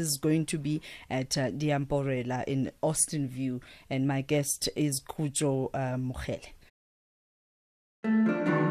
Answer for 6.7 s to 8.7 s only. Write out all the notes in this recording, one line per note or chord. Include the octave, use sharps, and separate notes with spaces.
A3
F3 D4
D#3 E3 F#3 D4